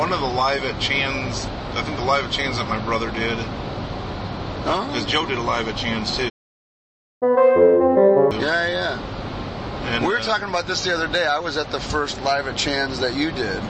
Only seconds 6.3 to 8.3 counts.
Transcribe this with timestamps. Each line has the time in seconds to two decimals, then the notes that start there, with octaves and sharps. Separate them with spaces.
7.22 B3
7.37 C5
7.55 F2
7.80 C4
7.96 G3
8.16 C#3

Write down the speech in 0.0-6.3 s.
one of the live at Chan's. I think the live at Chan's that my brother did, Oh. because. Joe did a live at Chan's too.